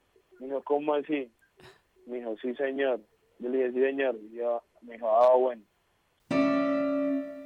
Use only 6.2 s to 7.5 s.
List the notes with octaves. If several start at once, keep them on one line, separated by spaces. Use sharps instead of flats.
C#4 D5 E5